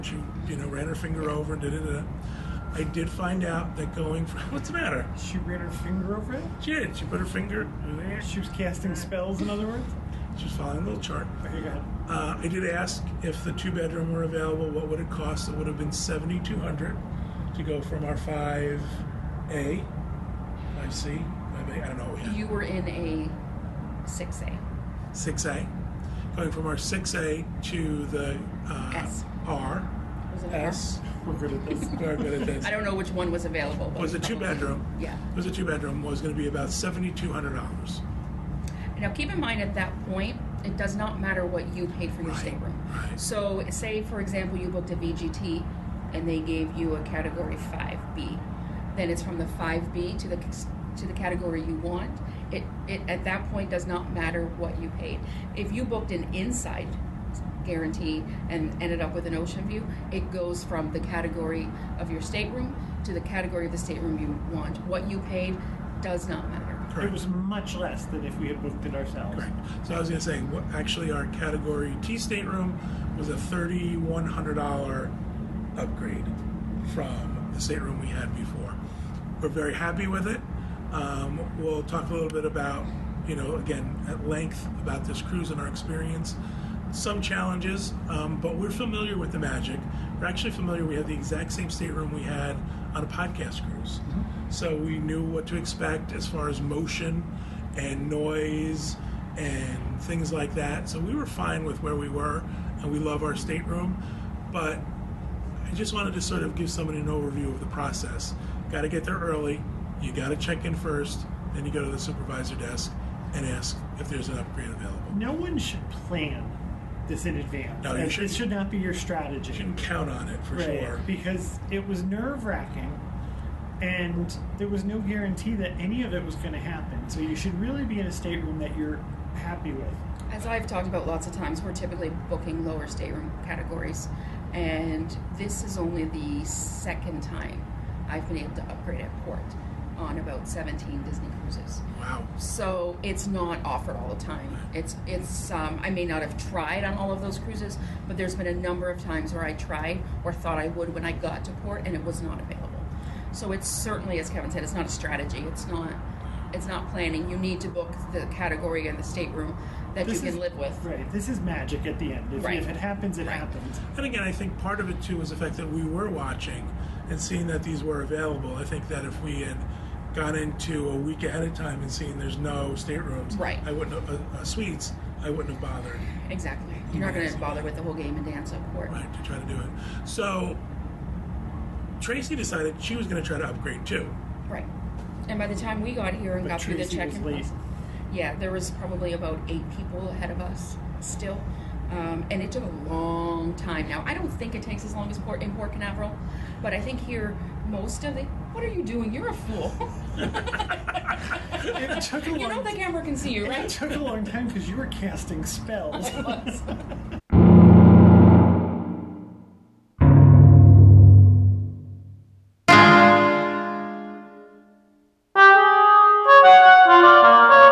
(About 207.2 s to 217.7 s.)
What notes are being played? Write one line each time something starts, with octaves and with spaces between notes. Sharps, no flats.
F#2 A#2 F3 G#3
D2 G2 C#3 B3
G#3 D4 F4
G4
G#4
C#5
F#5
F#5
F4
D5
A#3
C#5